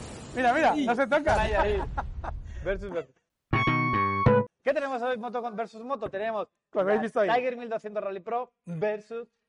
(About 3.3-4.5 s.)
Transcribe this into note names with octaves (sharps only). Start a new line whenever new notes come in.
A2 C3 C#6
B2 D#3
G2
A2 C#3 G#3 B4